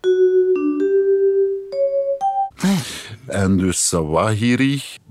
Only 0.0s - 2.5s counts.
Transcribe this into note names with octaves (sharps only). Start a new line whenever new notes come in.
F#4
D4
G4
C#5
G5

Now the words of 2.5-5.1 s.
Ah, ja. En dus Zawahiri,